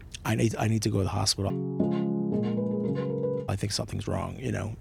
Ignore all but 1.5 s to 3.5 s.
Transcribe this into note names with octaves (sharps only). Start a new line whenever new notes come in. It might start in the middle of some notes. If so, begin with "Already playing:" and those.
Already playing: C#3 F#3 G#4
C#3 F3 G#3
A#2 G#3 G#4
A#4
B4
G#4
C#3 F#3 A#4
B4
A#4
B4